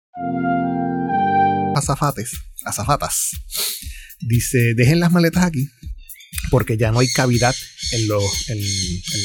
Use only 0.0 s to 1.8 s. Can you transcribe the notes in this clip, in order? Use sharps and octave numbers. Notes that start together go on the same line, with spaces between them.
F2 C3 A#3 F5
G5
G2 D3 A#3 G5